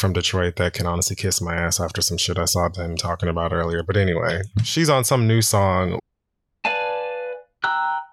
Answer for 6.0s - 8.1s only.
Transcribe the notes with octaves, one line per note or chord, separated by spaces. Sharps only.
B4 D5 F5 G#5 A5
G5 A#5 E6 F#6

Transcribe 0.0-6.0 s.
from Detroit that can honestly kiss my ass after some shit I saw them talking about earlier. But anyway, she's on some new song